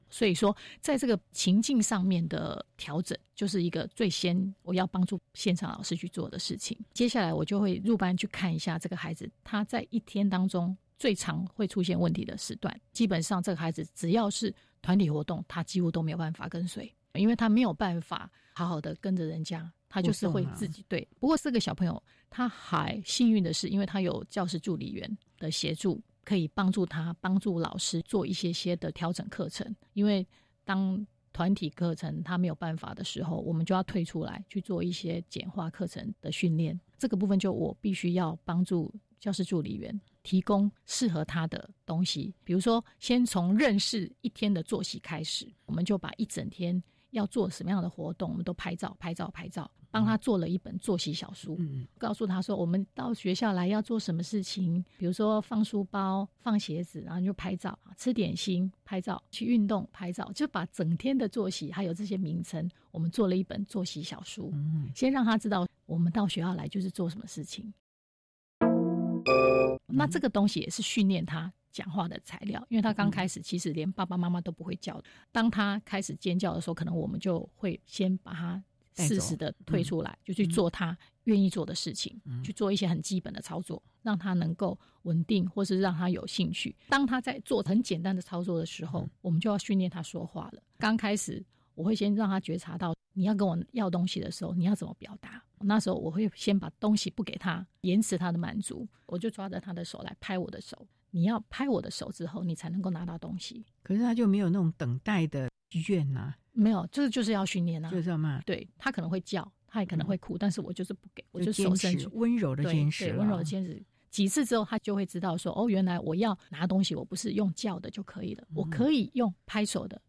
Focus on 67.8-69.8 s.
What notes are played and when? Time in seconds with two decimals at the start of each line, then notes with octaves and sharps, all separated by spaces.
68.61 F3 A#3 E4
69.26 D2 C3 D6 D#7